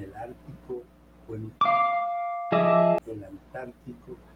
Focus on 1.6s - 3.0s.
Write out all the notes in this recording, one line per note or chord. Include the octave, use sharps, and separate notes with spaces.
F5 D6
F3 G#4 D#5 E5 D6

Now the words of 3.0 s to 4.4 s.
el Antártico,